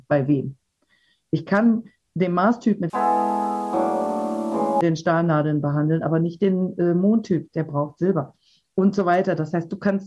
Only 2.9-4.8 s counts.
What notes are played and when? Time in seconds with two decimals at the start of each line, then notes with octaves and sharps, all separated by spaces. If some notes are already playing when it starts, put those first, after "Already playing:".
2.93 G#3 B3 E4 A4
3.73 A2 F#3 A#3 D4
4.52 C#3 E3 G#3